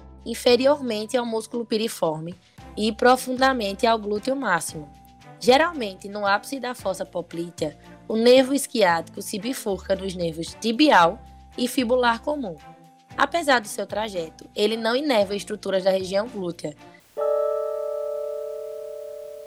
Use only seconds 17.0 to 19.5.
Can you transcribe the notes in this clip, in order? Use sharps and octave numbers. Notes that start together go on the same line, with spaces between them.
A4 D5 D#5 G#5 E6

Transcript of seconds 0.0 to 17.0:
inferiormente ao músculo piriforme e profundamente ao glúteo máximo. Geralmente, no ápice da fossa poplítea, o nervo isquiático se bifurca nos nervos tibial e fibular comum. Apesar do seu trajeto, ele não inerva estruturas da região glútea.